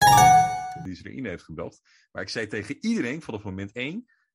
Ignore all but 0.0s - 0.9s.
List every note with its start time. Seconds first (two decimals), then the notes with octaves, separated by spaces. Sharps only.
0.02 G#5
0.07 A#5
0.12 D6
0.18 F#5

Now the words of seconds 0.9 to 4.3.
die ze erin heeft gebracht. Maar ik zei tegen iedereen vanaf moment één.